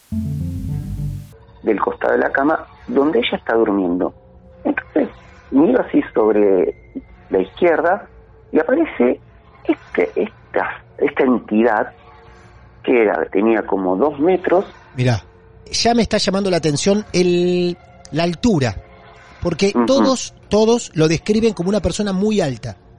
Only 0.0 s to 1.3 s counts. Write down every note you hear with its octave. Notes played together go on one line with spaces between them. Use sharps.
F2 A3
D3
F2 F3
G1
G1 D3
G1
G1 D3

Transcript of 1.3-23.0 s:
del costado de la cama donde ella está durmiendo. Entonces, miro así sobre la izquierda y aparece este, esta, esta entidad que era, tenía como dos metros. Mira, ya me está llamando la atención el, la altura, porque todos, todos lo describen como una persona muy alta.